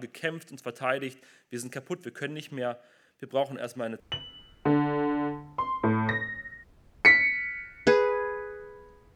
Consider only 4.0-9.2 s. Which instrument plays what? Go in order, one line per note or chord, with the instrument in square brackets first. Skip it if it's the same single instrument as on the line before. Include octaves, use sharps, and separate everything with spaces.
[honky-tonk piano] F#7
D3
C6
A2
A#6
[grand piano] B6 C#7
[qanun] G#4 B4